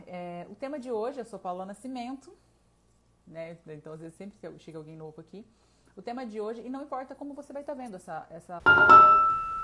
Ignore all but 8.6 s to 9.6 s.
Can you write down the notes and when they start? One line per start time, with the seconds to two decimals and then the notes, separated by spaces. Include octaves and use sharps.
8.66 F6
8.78 F6
8.89 E6